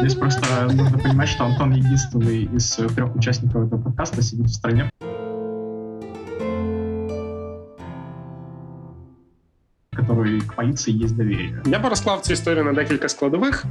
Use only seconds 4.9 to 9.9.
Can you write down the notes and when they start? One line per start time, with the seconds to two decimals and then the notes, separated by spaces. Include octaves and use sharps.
5.01 A2 F3 A3 A#4
6.01 G4
6.15 A4
6.27 A#4
6.39 F2 D3 A3 C5
7.09 D5
7.78 E2 C3 F3